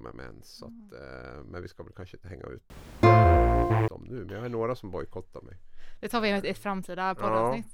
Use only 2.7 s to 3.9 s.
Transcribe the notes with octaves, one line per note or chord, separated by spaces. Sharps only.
A2 F4 C5
E2
A#1
A2